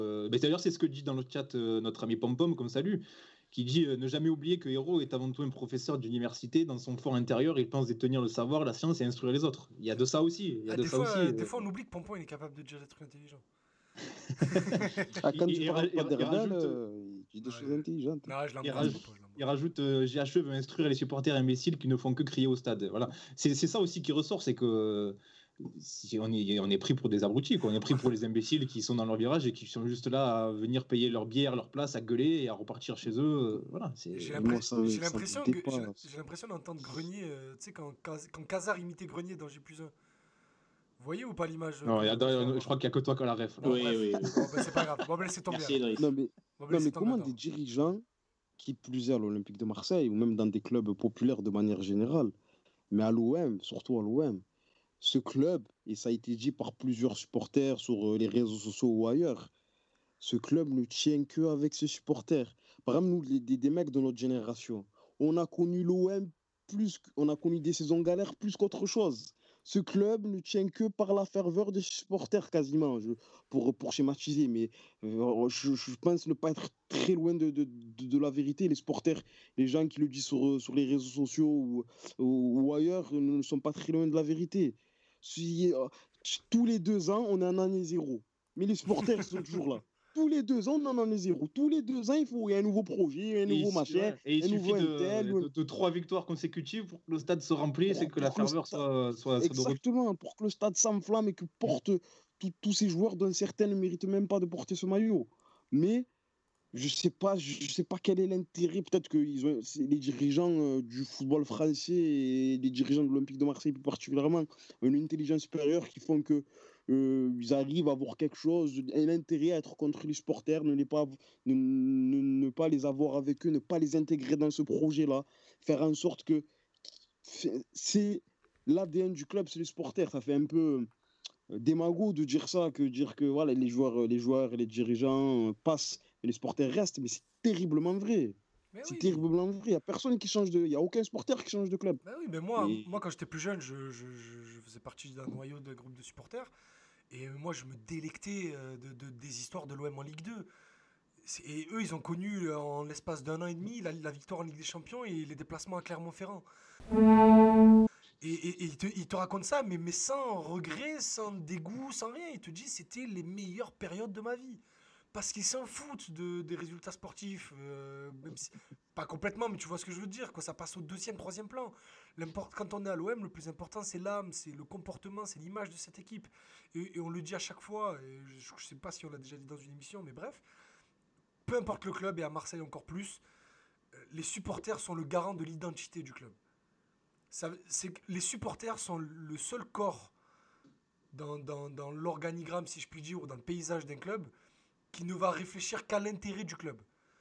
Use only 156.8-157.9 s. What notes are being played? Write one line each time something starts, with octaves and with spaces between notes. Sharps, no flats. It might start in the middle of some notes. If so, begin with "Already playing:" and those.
A3